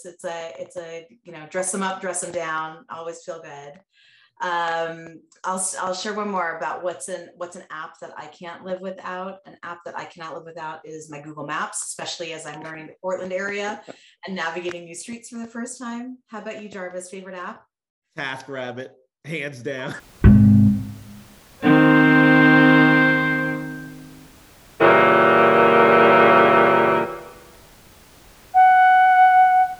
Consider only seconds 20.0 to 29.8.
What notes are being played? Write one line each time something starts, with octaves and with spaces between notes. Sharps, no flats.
G#2 C3
D#3 C4 C5
A#2 C#3 E3 G3 A#3
F#5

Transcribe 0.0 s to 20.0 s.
It's a it's a you know dress them up, dress them down. Always feel good. Um, I'll I'll share one more about what's an what's an app that I can't live without. An app that I cannot live without is my Google Maps, especially as I'm learning the Portland area and navigating new streets for the first time. How about you, Jarvis? Favorite app? Task Rabbit, hands down.